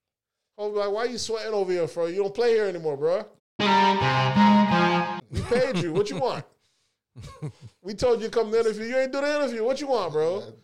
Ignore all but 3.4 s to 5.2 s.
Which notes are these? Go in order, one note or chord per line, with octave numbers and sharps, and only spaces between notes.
G#3
G3 A#5
C3 G#5
G#3 A#5
F3 G#5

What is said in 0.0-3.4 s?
I was like, why you sweating over here, bro? You don't play here anymore, bro.